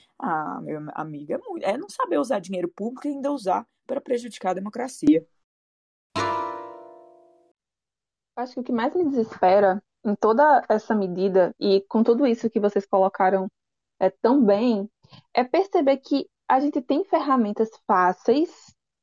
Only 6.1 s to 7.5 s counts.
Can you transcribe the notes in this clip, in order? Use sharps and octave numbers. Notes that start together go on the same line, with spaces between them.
E4 F4 A#4 B4 D5